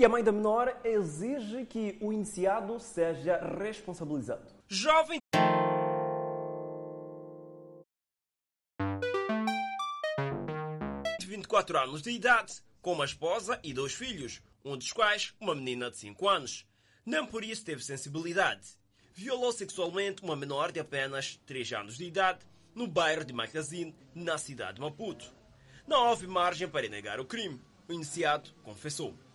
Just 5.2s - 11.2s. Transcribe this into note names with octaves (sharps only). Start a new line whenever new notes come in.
D#3 F3 A3
G2
B4
G4
A3
G5
D6
D#5
C#3
G1
D#3
C#2
E5